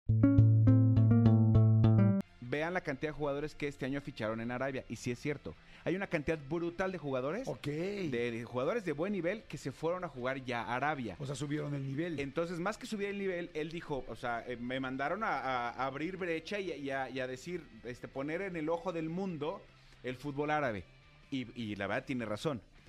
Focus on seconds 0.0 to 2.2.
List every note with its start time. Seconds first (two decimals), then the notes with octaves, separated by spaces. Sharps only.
0.09 A2
0.23 C#4
0.38 A2
0.67 A2 C4
0.96 A2
1.11 A#3
1.25 A2
1.55 A2 A3
1.83 A2
1.98 G3